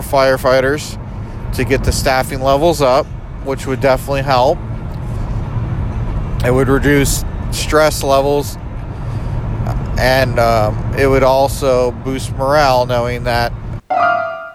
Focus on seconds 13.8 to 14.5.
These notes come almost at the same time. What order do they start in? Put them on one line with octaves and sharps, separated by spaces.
F5 E5 D#6 D6 F6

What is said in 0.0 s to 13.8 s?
firefighters to get the staffing levels up which would definitely help. It would reduce stress levels and um, it would also boost morale knowing that